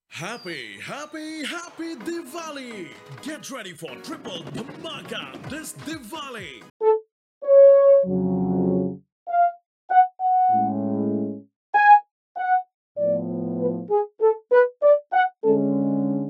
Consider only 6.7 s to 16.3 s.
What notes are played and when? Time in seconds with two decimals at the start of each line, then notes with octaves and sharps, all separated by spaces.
6.82 A4
7.44 C#5
8.05 F2 C#3 F#3
9.28 F5
9.90 F#5
10.20 F#5
10.51 A2 G#3 C#4
11.75 G#5
12.36 F#5
12.97 A2 F3 B3 D5
13.59 B4
13.90 G#4
14.21 A4
14.52 B4
14.82 D5
15.13 F#5
15.44 D3 G#3 C#4 A4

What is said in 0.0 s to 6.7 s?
Happy, happy, happy Diwali! Get ready for triple धमाका this Diwali!